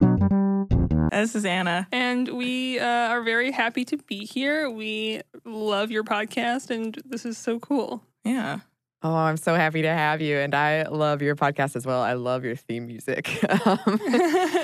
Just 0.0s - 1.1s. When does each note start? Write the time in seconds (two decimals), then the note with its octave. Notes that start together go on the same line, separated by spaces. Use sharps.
0.01 B2 F#3 D4
0.17 F#2 G3
0.31 G3
0.71 D1 A#1 F2
0.91 D#2